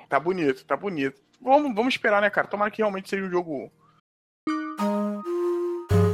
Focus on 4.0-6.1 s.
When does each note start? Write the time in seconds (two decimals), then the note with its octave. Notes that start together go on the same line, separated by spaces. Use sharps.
4.47 D#4 D6 F#6
4.79 G#3 A#5 D#6
5.24 F4
5.91 G2 F3 G#4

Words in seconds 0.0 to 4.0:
Tá bonito, tá bonito. Vamos, vamos esperar, né, cara? Tomara que realmente seja um jogo,